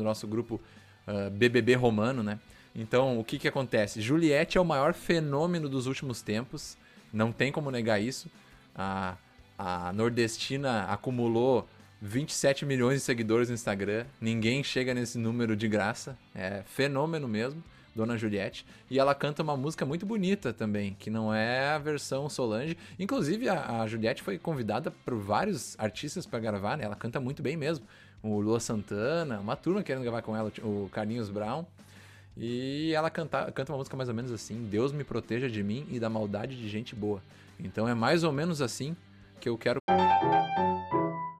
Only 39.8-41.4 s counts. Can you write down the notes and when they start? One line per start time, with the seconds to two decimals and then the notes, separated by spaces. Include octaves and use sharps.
39.88 F#2 G5
39.98 A5
40.10 G5
40.21 C#3 E3 A5
40.32 G5
40.56 F#2 A5
40.91 C#3 E3 B5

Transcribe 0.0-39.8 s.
do nosso grupo uh, ah, BBB romano, né? Então, o que que acontece? Juliette é o maior fenômeno dos últimos tempos. Não tem como negar isso. A, a nordestina acumulou 27 milhões de seguidores no Instagram. Ninguém chega nesse número de graça. É fenômeno mesmo, Dona Juliette. E ela canta uma música muito bonita também, que não é a versão Solange. Inclusive, a, a Juliette foi convidada por vários artistas para gravar, né? Ela canta muito bem mesmo. O Lua Santana, uma turma querendo gravar com ela, o Carlinhos Brown. E ela canta, canta uma música mais ou menos assim: Deus me proteja de mim e da maldade de gente boa. Então é mais ou menos assim que eu quero